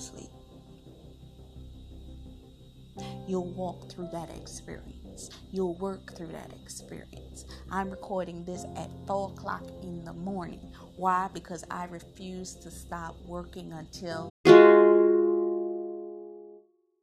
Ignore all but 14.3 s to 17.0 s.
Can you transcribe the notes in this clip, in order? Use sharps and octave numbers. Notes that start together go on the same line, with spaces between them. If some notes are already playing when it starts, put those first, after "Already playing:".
G#3 F4 F#4 G#4